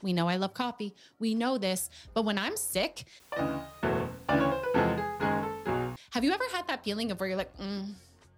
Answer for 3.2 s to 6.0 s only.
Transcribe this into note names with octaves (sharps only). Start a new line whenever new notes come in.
D5
D2 C#3 E3 D#5
F#1 E2 B2 F#3 A3
D2 C#3 E3 D5
C#5
C5
B4
E2 C3 F3 G#3 A4
G#4
F#1 F#2 D#3 G#3 G#4
A4
B1 B2 F#3 G#4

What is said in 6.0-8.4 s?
have you ever had that feeling of where you're like, mm,